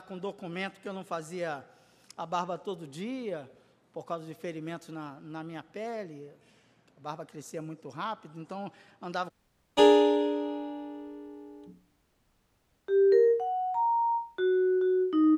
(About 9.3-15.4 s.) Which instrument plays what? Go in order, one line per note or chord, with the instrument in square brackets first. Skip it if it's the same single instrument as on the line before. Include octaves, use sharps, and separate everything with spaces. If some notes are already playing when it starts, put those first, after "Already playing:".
[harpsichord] D4 G#4 A#4
[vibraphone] G4
A#4
F#5
A#5
F#4
F#4
D#4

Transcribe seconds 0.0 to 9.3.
com documento que eu não fazia a barba todo dia, por causa de ferimentos na, na minha pele, a barba crescia muito rápido, então andava